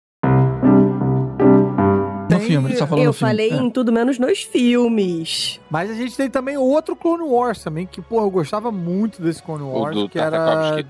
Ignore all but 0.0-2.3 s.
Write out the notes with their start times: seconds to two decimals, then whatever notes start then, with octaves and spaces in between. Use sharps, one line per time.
0.23 C2
0.63 C3 G3 D4 G4
1.01 C2
1.40 C3 G3 D4 G4
1.78 G2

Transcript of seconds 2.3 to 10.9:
No filme, ele só falou Eu no filme. falei É. em tudo menos nos filmes. Mas a gente tem também outro Clone Wars também, que, pô, eu gostava muito desse Clone Wars, do que era Tartakovsky.